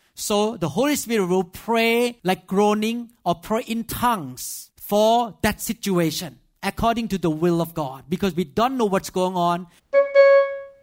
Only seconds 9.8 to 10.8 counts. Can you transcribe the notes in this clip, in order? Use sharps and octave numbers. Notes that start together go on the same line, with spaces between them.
C#5
C#5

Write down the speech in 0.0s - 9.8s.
So the Holy Spirit will pray like groaning or pray in tongues for that situation according to the will of God because we don't know what's going on.